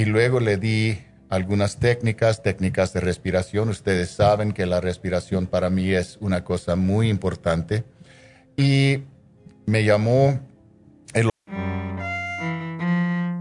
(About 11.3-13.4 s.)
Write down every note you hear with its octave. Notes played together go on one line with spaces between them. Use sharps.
F#2 G3
F5
E3
F3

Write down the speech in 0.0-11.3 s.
luego le di algunas técnicas, técnicas de respiración. Ustedes saben que la respiración para mí es una cosa muy importante. Y me llamó el